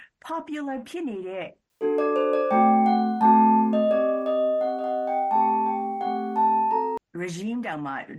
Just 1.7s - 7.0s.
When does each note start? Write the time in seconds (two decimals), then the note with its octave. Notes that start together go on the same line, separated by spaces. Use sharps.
1.81 D4 F#4 A4
1.98 D5
2.16 C5
2.33 D5
2.51 A3 C4 F#4 G5
2.86 F#5
3.21 A3 C4 F#4 A5
3.73 D#5
3.91 C4 G4 D5
4.26 D#5
4.61 C4 G4 F#5
4.79 D#5
4.84 F#5
5.07 G5
5.31 A3 C4 G4 A5
5.66 G5
6.01 A3 C4 G4 F#5
6.36 A5
6.71 C4 F#4 A4 A#5